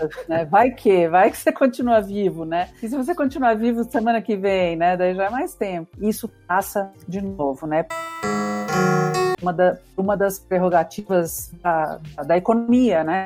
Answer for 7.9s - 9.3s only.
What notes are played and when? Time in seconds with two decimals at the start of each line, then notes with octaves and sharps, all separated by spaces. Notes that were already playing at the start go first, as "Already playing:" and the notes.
Already playing: E4
8.23 G#2
8.68 D#3 F#3
9.14 F#4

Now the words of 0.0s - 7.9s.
Né? né? Vai que, vai que você continua vivo, né? E se você continuar vivo semana que vem, né? Daí já é mais tempo. Isso passa de novo, né?